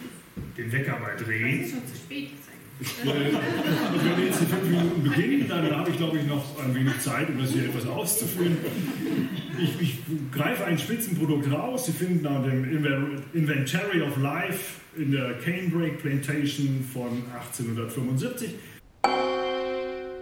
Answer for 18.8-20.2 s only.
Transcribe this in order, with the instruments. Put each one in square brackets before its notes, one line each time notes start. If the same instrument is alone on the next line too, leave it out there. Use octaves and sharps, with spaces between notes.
[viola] C4 [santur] F#4 [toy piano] G#5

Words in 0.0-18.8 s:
den Wecker mal drehen. Das ist schon zu spät ich, äh, wenn wir jetzt die fünf Minuten beginnen, dann habe ich, glaube ich, noch ein wenig Zeit, um das hier etwas auszuführen. Ich, ich greife ein Spitzenprodukt raus. Sie finden da dem Inventory of Life in der Canebrake Plantation von 1875